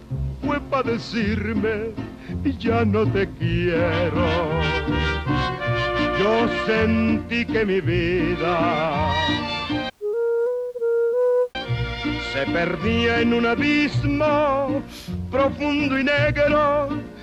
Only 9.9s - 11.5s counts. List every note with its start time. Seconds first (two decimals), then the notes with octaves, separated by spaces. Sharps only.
10.02 G#4
10.13 A#4
10.46 B4
10.74 B4
10.80 A#4
11.13 B4